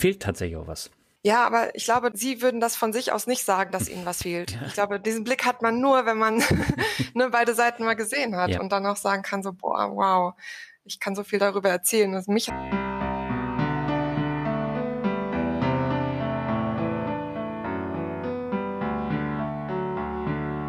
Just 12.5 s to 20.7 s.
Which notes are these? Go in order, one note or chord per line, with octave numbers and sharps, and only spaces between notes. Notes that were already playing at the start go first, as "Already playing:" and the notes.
Already playing: C2
G3
C2
B2
D3
D4
D3
A3
B3
G3
E2
C3
D4
A3
A2
E3
D4
A3
F#2
E3
B3
G3
D2
D3
A3
F#3
D2
D3